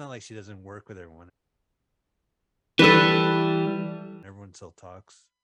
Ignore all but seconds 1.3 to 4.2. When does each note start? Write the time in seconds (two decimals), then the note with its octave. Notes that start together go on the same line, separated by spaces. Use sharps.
2.79 E3 G3 A4 B4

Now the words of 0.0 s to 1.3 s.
not like she doesn't work with everyone.